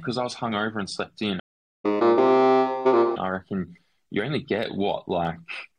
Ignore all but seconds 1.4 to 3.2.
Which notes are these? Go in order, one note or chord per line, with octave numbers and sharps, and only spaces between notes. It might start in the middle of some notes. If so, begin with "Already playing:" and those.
G#2
A#2
C3
C3
A#2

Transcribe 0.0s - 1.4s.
because I was hungover and slept in.